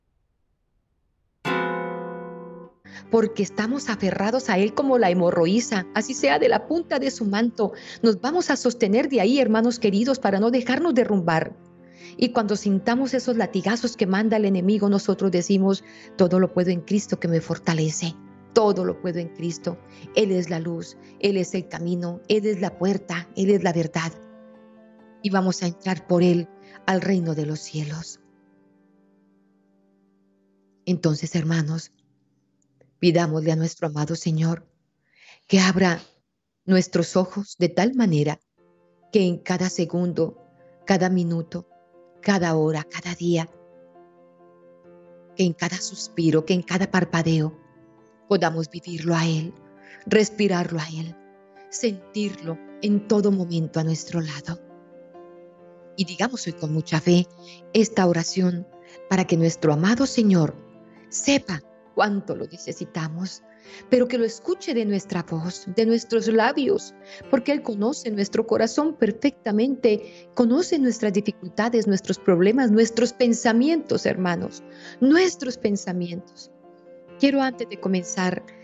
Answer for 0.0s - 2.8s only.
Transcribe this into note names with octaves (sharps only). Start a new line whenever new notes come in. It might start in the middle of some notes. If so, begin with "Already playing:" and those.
F3 G#3 B3 C4 F#4